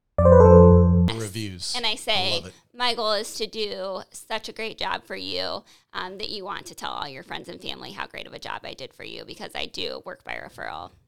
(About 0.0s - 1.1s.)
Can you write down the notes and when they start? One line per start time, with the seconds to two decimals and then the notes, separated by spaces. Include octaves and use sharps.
0.18 F2 D5
0.25 C5
0.32 B4
0.40 F3 A4 C5
0.71 F2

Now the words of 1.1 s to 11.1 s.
other reviews. And I say, it. my goal is to do such a great job for you um, that you want to tell all your friends and family how great of a job I did for you because I do work by referral,